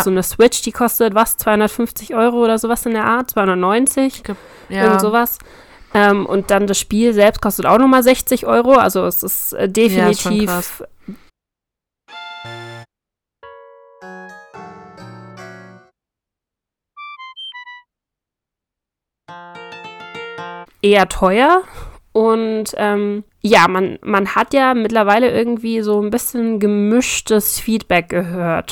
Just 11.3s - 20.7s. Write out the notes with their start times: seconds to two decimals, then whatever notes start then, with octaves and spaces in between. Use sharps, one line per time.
12.08 F5 A5
12.45 A#2 A6
13.43 A#4 C#5 B5
14.02 F#3 G#5
14.29 D#5
14.54 C2 F2 G#2 A4 A5 C#6
14.98 A#2 F#3 D#4 C#5 G5
15.37 C#4 F#4 C5 E5 D6 F#6
16.97 D6
17.18 C6
17.37 G7
17.53 B5
17.65 B5
19.28 F3
19.55 A#4
19.72 A5
19.84 A4
20.00 F5
20.15 A#4
20.38 F3